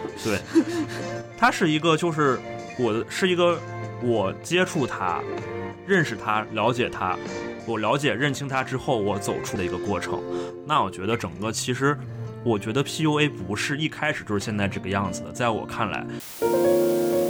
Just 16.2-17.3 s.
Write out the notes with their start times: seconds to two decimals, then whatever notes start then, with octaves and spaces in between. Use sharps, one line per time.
16.41 F2 D#3 A#3 F4 A#4
16.53 C5
16.64 C#5
17.13 C#5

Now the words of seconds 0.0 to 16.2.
对，他是一个，就是我是一个，我接触他，认识他，了解它，我了解认清它之后，我走出的一个过程。那我觉得整个其实。我觉得 PUA 不是一开始就是现在这个样子的，在我看来，